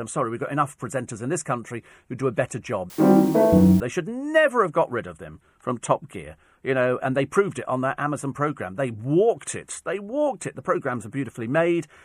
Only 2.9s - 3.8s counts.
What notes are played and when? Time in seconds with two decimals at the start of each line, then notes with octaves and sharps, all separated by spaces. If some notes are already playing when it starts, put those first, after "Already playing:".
2.98 D#3 G3 C4 F#4
3.17 D#3
3.34 A3 E4 B4
3.52 F#2 D#3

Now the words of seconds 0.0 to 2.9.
I'm sorry, we've got enough presenters in this country who do a better job.